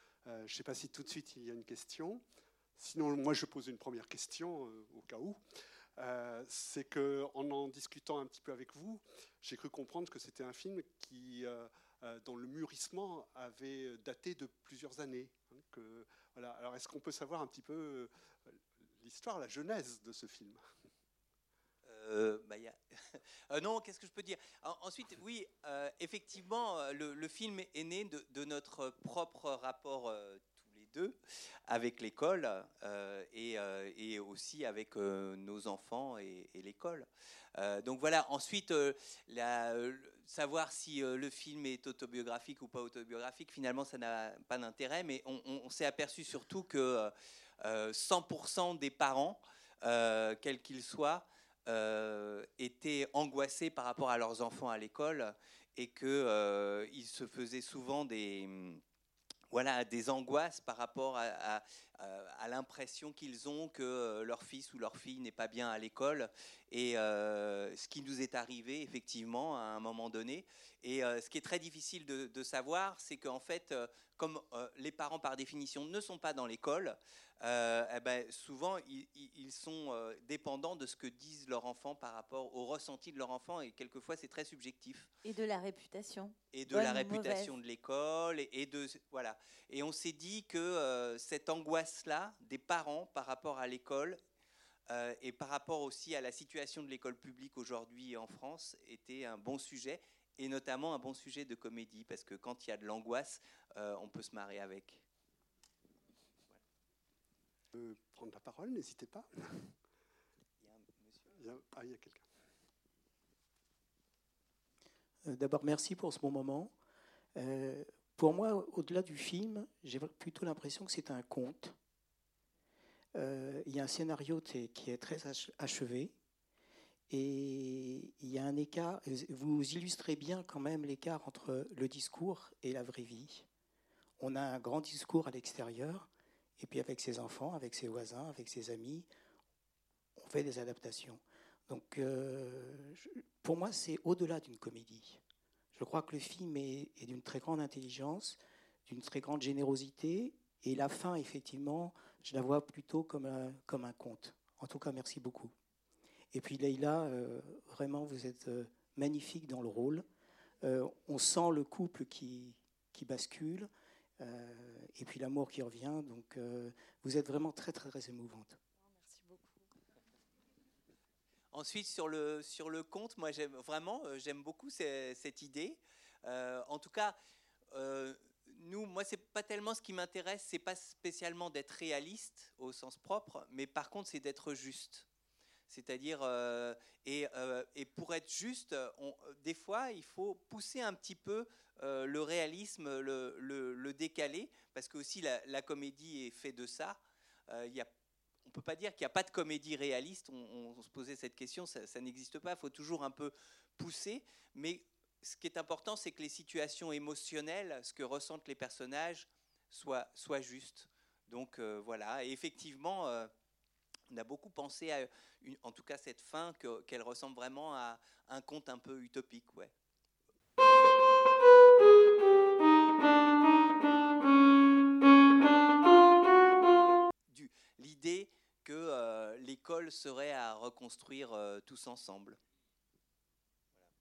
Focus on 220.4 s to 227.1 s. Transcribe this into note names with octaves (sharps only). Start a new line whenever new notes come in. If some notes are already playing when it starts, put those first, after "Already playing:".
C5
C5
B4
G#4
G4
D#4
D4
D#4
D4
C#4
C#4
D4
F4
F#4
F4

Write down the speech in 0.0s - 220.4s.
Euh, je ne sais pas si tout de suite il y a une question. Sinon, moi, je pose une première question euh, au cas où. c'est que, en discutant un petit peu avec vous, j'ai cru comprendre que c'était un film qui, dont le mûrissement avait daté de plusieurs années. Hein. Alors, est-ce qu'on peut savoir un petit peu l'histoire, la genèse de ce film? Euh, bah, euh, non, qu'est-ce que je peux dire? Ensuite, oui, euh, effectivement, le, film est né de, notre propre rapport tous les deux avec l'école et, aussi avec nos enfants et, l'école. donc voilà, ensuite, savoir si le film est autobiographique ou pas autobiographique, finalement, ça n'a pas d'intérêt, mais on, on s'est aperçu surtout que 100% des parents, quels qu'ils soient, euh, étaient angoissés par rapport à leurs enfants à l'école et qu'ils euh, se faisaient souvent des, voilà, des angoisses par rapport à, à, l'impression qu'ils ont que leur fils ou leur fille n'est pas bien à l'école et euh, ce qui nous est arrivé effectivement à un moment donné. Et ce qui est très difficile de, de savoir, c'est qu'en fait, comme les parents par définition ne sont pas dans l'école, euh, eh ben, souvent ils, sont euh, dépendants de ce que disent leurs enfants par rapport au ressenti de leur enfant et quelquefois c'est très subjectif. Et de la réputation. Et de la réputation de l'école et, de voilà. Et on s'est dit que euh, cette angoisse là des parents par rapport à l'école et par rapport aussi à la situation de l'école publique aujourd'hui en France était un bon sujet et notamment un bon sujet de comédie parce que quand il y a de l'angoisse, on peut se marrer avec prendre la parole, n'hésitez pas. Il y a ah, il y a quelqu'un. Euh, d'abord, merci pour ce bon moment. Euh, pour moi, au-delà du film, j'ai plutôt l'impression que c'est un conte. Euh, il y a un scénario qui est très achevé. Et il y a un écart, vous illustrez bien quand même l'écart entre le discours et la vraie vie. On a un grand discours à l'extérieur, et puis avec ses enfants, avec ses voisins, avec ses amis, on fait des adaptations. Donc euh, pour moi, c'est au-delà d'une comédie. Je crois que le film est, d'une très grande intelligence, d'une très grande générosité, et la fin, effectivement, je la vois plutôt comme un, comme un conte. En tout cas, merci beaucoup. Et puis Leïla, euh, vraiment, vous êtes euh, magnifique dans le rôle. on sent le couple qui, qui bascule. Euh, et puis l'amour qui revient. Donc euh, vous êtes vraiment très, très, très émouvante. Merci beaucoup. Ensuite, sur le, sur le conte, moi, j'aime vraiment, euh, j'aime beaucoup cette, idée. en tout cas, nous, moi, c'est pas tellement ce qui m'intéresse, c'est pas spécialement d'être réaliste au sens propre, mais par contre, c'est d'être juste. C'est-à-dire, euh, euh, et, pour être juste, des fois, il faut pousser un petit peu euh, le réalisme, le, décaler, parce que aussi la, comédie est faite de ça. Y a, on ne peut pas dire qu'il n'y a pas de comédie réaliste, on, se posait cette question, ça, n'existe pas, il faut toujours un peu pousser, mais ce qui est important, c'est que les situations émotionnelles, ce que ressentent les personnages, soient, justes. Donc voilà, et effectivement on a beaucoup pensé à, en tout cas, cette fin, qu'elle ressemble vraiment à un conte un peu utopique. Ouais.